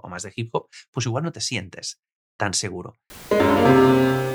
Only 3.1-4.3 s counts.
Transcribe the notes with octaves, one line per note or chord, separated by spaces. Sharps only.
G#3
F#2
G2
A#3
C3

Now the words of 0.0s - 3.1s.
o más de hip hop, pues igual no te sientes tan seguro.